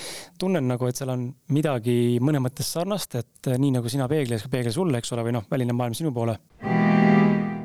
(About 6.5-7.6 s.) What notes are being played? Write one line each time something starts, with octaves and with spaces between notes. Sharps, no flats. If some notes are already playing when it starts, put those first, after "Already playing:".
B2 E3 G#3 A#3 G4